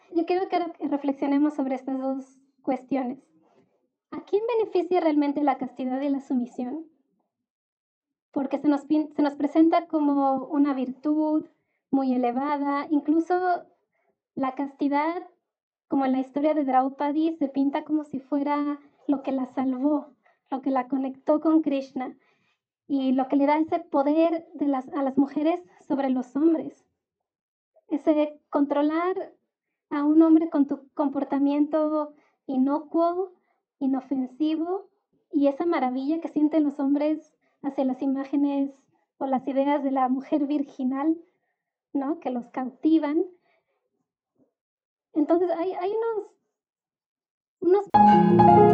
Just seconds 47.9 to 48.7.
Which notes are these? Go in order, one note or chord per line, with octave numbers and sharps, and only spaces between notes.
G#3 G#5
F3
A#2
G#5
A#2 F5
G#4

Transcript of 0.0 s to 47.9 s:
Yo quiero que reflexionemos sobre estas dos cuestiones. ¿A quién beneficia realmente la castidad y la sumisión? Porque se nos, se nos presenta como una virtud muy elevada, incluso la castidad, como en la historia de Draupadi, se pinta como si fuera lo que la salvó, lo que la conectó con Krishna y lo que le da ese poder a las mujeres sobre los hombres. Ese controlar a un hombre con tu comportamiento inocuo, inofensivo y esa maravilla que sienten los hombres hacia las imágenes o las ideas de la mujer virginal, ¿no? Que los cautivan. Entonces hay, hay unos, unos